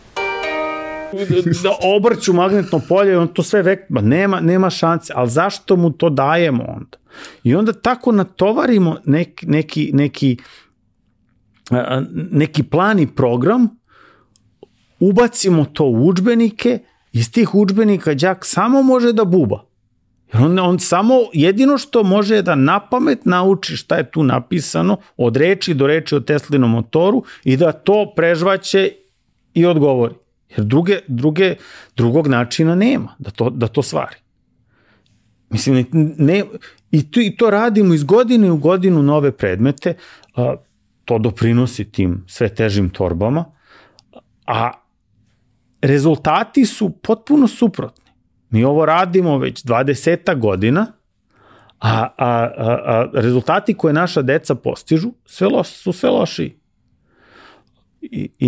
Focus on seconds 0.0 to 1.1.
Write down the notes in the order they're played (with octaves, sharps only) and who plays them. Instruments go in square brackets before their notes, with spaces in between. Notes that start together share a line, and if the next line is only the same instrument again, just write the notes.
[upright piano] G4 A#4 [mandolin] D5
[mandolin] D#4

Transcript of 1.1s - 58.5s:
da obrću magnetno polje, on to sve vek, ba, nema, nema šanse, ali zašto mu to dajemo onda? I onda tako natovarimo neki, neki, neki, neki plan i program, ubacimo to u učbenike, iz tih učbenika đak samo može da buba Jer on, on samo, jedino što može da na pamet nauči šta je tu napisano, od reči do reči o Teslinom motoru i da to prežvaće i odgovori. Jer druge, druge, drugog načina nema da to, da to stvari. Mislim, ne, i, to, i to radimo iz godine u godinu nove predmete, a, to doprinosi tim sve težim torbama, a rezultati su potpuno suprotni. Mi ovo radimo već 20 godina, a, a, a, a rezultati koje naša deca postižu sve loš, su sve loši. I, I